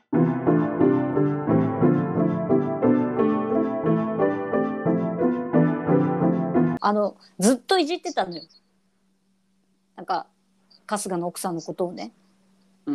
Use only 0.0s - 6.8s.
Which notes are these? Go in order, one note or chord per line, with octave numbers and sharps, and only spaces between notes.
C3 E3 B3 F4
E3 A3 D4 F4
C3 G3 D4 F4
D3 G3 D4
A2 E3 G3 C4
D3 F3 B3 F4
D3 F3 A3 E4
D3 G3 B3 E4 G4
B2 B3 D4 A4 C5
A3 D4 G4
A3 C4 E4
E3 A3 E4
G3 D4 G4 B4 D5
A3 C4 G4 D5
F3 A3 C4 E4
B3 F4 B4
E3 B3 D4 A4 D5
D3 F3 C4 G4 B4
F3 A3 C4 E4
E3 B3 F4